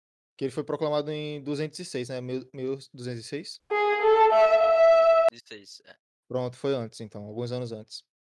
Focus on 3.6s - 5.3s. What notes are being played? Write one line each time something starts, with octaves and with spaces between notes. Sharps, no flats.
G#4
A4
E5
E5